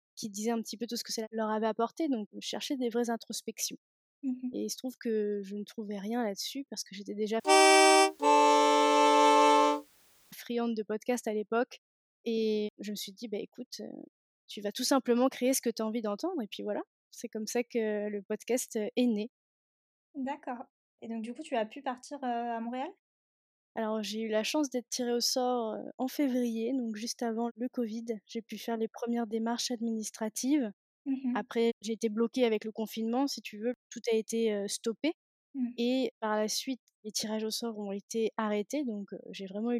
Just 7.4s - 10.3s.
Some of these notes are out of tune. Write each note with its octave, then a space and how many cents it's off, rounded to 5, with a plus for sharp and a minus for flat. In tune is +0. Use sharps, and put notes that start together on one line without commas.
D#4 +0 G4 -25
D4 +0 A4 +0 C5 +25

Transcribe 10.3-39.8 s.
friande de podcast à l'époque. Et je me suis dit, bah écoute, tu vas tout simplement créer ce que tu as envie d'entendre. Et puis voilà, c'est comme ça que le podcast est né. D'accord. Et donc du coup, tu as pu partir à Montréal? Alors j'ai eu la chance d'être tirée au sort en février, donc juste avant le Covid. J'ai pu faire les premières démarches administratives. Mmh Après, j'ai été bloquée avec le confinement, si tu veux. Tout a été stoppé. Mmh. Et par la suite, les tirages au sort ont été arrêtés, donc j'ai vraiment eu